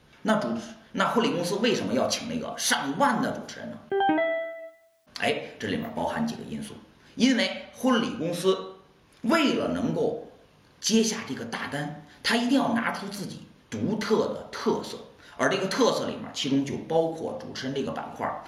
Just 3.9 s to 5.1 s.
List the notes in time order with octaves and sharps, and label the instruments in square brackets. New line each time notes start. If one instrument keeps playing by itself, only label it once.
[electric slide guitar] G4
G5
D#4
E5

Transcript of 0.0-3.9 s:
那主那婚礼公司为什么要请那个上万的主持人呢？